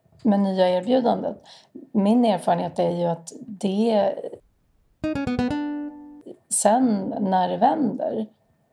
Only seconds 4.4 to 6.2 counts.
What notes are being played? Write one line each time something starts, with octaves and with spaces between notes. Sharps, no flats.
D#4
C#4
B3
B3
D4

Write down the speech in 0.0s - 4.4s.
med nya erbjudandet. Min erfarenhet är ju att det